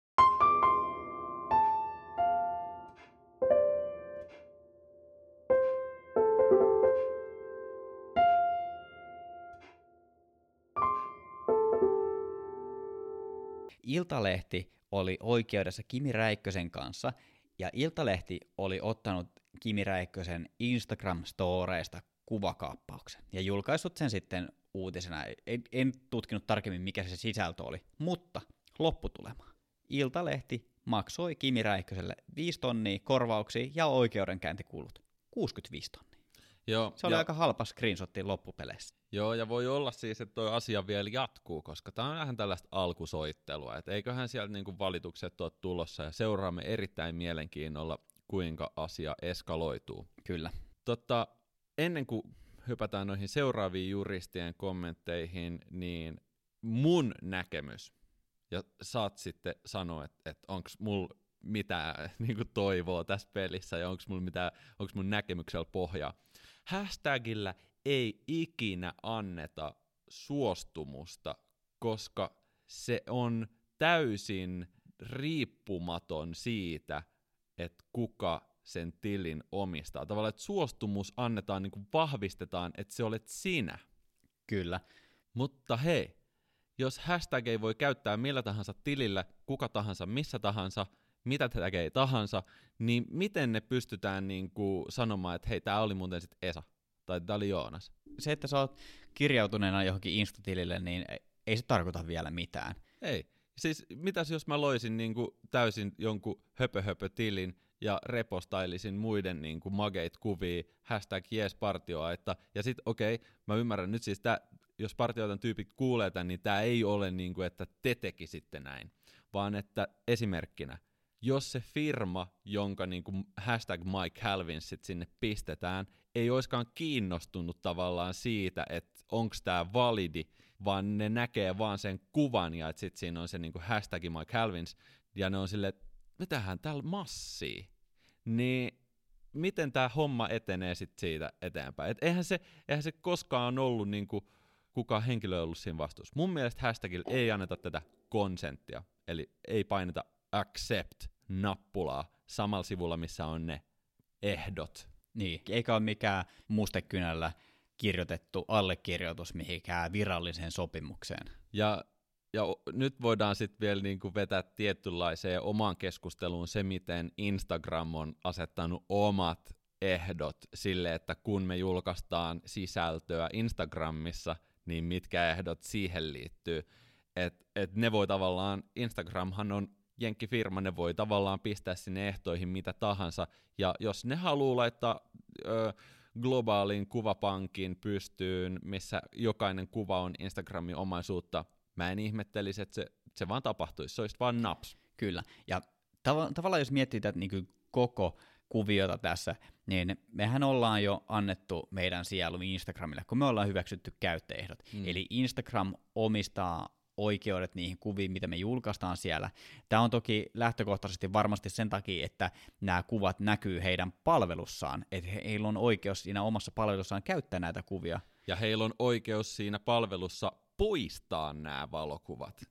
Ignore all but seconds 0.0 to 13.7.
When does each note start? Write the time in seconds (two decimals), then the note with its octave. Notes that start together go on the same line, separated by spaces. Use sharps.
0.18 C6
0.41 D6
0.63 C6
1.51 A5
2.18 F5
3.42 C5
3.50 D5
5.50 C5
6.16 A4
6.39 C5
6.51 G4
6.60 A4
6.83 C5
8.16 F5
10.76 D6
10.82 C6
11.48 A4
11.73 A4
11.82 G4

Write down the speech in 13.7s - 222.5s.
Iltalehti oli oikeudessa Kimi Räikkösen kanssa, ja Iltalehti oli ottanut Kimi Räikkösen Instagram-storeista kuvakaappauksen ja julkaissut sen sitten uutisena. En, en tutkinut tarkemmin, mikä se sisältö oli, mutta lopputulema. Iltalehti maksoi Kimi Räikköselle 5 tonnia korvauksia ja oikeudenkäyntikulut 65 tonnia. Joo, se oli ja... aika halpa screenshotti loppupeleissä. Joo, ja voi olla siis, että tuo asia vielä jatkuu, koska tämä on vähän tällaista alkusoittelua, että eiköhän sieltä niinku valitukset ole tulossa, ja seuraamme erittäin mielenkiinnolla, kuinka asia eskaloituu. Kyllä. Totta, ennen kuin hypätään noihin seuraaviin juristien kommentteihin, niin mun näkemys ja saat sitten sanoa, että, että onko mulla mitään niin toivoa tässä pelissä ja onko mulla mitään, onko mun näkemyksellä pohjaa. Hashtagillä ei ikinä anneta suostumusta, koska se on täysin riippumaton siitä, että kuka sen tilin omistaa. Tavallaan, että suostumus annetaan, niin kuin vahvistetaan, että se olet sinä. Kyllä. Mutta hei, jos hashtag ei voi käyttää millä tahansa tilillä, kuka tahansa, missä tahansa, mitä tageja tahansa, niin miten ne pystytään niin kuin sanomaan, että hei, tämä oli muuten sitten Esa, tai tämä oli Joonas? Se, että sä oot kirjautuneena johonkin Insta-tilille, niin ei se tarkoita vielä mitään. Ei. Siis mitäs jos mä loisin niin kuin täysin jonkun höpö-höpö-tilin ja repostailisin muiden niin kuin mageit kuvia, hashtag yes partioa, ja sitten okei, okay, mä ymmärrän nyt siis, tää, jos partioitan tyypit kuulee tämän, niin tämä ei ole niin kuin, että te tekisitte näin, vaan että esimerkkinä, jos se firma, jonka niin kuin hashtag Mike Calvin sit sinne pistetään, ei olisikaan kiinnostunut tavallaan siitä, että onko tämä validi, vaan ne näkee vaan sen kuvan ja että sitten siinä on se niin kuin hashtag Mike Calvins, ja ne on silleen, että mitähän täällä massii, niin miten tämä homma etenee sitten siitä eteenpäin. Et eihän, se, eihän se koskaan ollut niin kuin kuka henkilö on ollut siinä vastuussa. Mun mielestä hashtagilla ei anneta tätä konsenttia, eli ei paineta accept-nappulaa samalla sivulla, missä on ne ehdot. Niin, eikä ole mikään mustekynällä kirjoitettu allekirjoitus mihinkään viralliseen sopimukseen. Ja, ja nyt voidaan sitten vielä niinku vetää tietynlaiseen omaan keskusteluun se, miten Instagram on asettanut omat ehdot sille, että kun me julkaistaan sisältöä Instagramissa, niin mitkä ehdot siihen liittyy. Et, et ne voi tavallaan, Instagramhan on jenkkifirma, ne voi tavallaan pistää sinne ehtoihin mitä tahansa, ja jos ne haluaa laittaa ö, globaalin kuvapankin pystyyn, missä jokainen kuva on Instagramin omaisuutta, mä en ihmettelisi, että se, se vaan tapahtuisi, se olisi vaan naps. Kyllä, ja tav- tavallaan jos miettii tätä niin koko kuviota tässä, niin mehän ollaan jo annettu meidän sielu Instagramille, kun me ollaan hyväksytty käyttöehdot. Mm. Eli Instagram omistaa oikeudet niihin kuviin, mitä me julkaistaan siellä. Tämä on toki lähtökohtaisesti varmasti sen takia, että nämä kuvat näkyy heidän palvelussaan, että heillä on oikeus siinä omassa palvelussaan käyttää näitä kuvia. Ja heillä on oikeus siinä palvelussa poistaa nämä valokuvat.